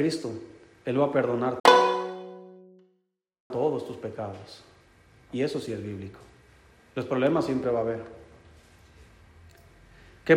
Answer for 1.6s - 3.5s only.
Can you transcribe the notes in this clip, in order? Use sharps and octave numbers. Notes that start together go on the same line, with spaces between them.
F#3 B4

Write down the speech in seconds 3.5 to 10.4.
todos tus pecados. Y eso sí es bíblico. Los problemas siempre va a haber. ¿Qué